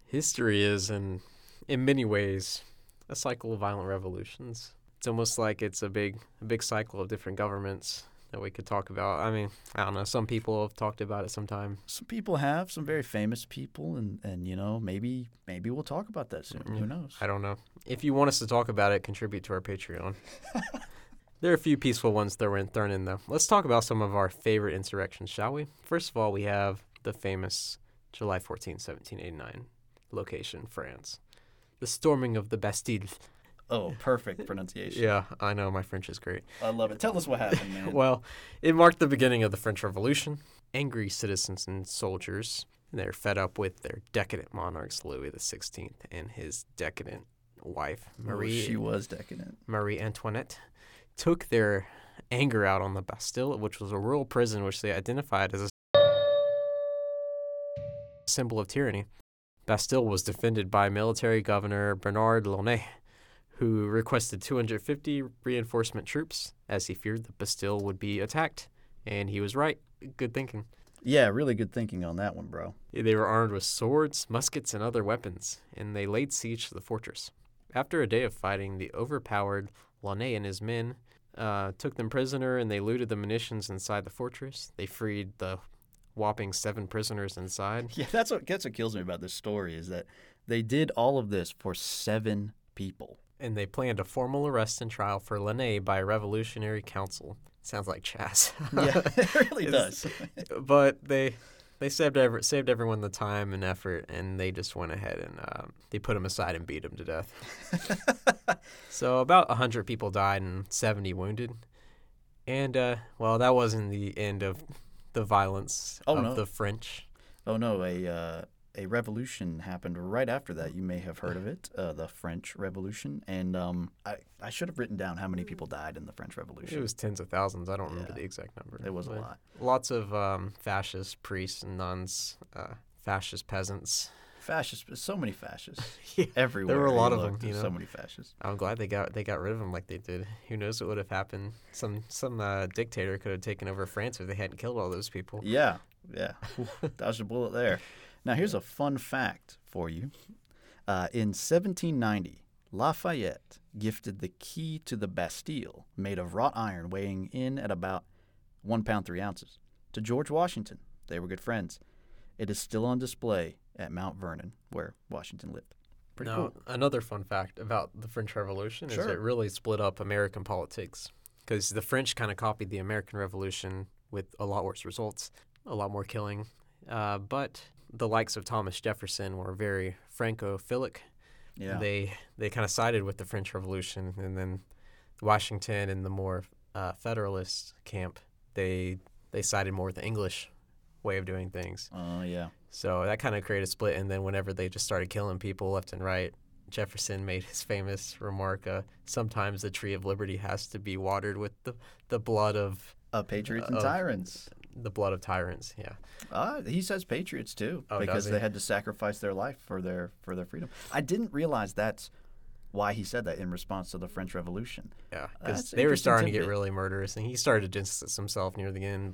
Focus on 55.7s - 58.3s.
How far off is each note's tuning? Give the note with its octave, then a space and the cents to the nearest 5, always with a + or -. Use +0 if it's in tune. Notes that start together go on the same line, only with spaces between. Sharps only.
D5 -30